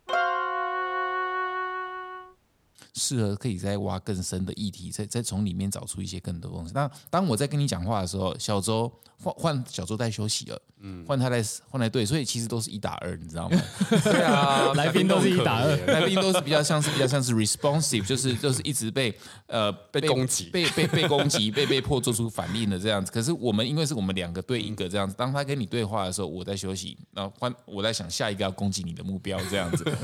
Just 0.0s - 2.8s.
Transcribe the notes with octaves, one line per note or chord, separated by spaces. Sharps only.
F#4 C5 F5